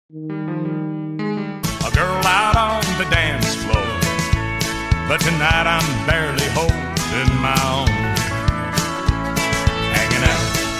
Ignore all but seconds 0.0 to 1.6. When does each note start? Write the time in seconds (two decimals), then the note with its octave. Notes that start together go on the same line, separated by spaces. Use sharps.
0.11 D#3
0.30 G3
0.48 F3
0.65 G3
1.19 G#3
1.37 G3